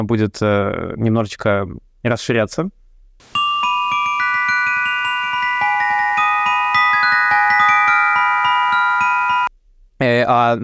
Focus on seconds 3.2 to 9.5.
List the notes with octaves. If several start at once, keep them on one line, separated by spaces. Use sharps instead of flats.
D6 F7
B5 D#7
D6 D7
D7
F#6 B6
B6
F#6 D7
D#7
F#6
F7
B5 F7
D7
B5
B6
G#5 B6
A#6
G#5
A#6
D#6 D#7
B5 D#7
D#6 B6
G#6
F#6
A#6
G#5 A#6
B6
D#6
D7
F6 D7
B5
B5
F6
B5 D#7
B5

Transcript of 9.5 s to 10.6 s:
Э, а